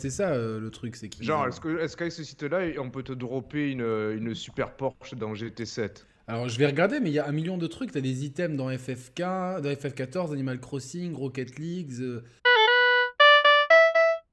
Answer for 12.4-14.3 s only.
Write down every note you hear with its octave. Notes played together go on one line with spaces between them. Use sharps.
B4
A4
B4
D5
D5
E5
E5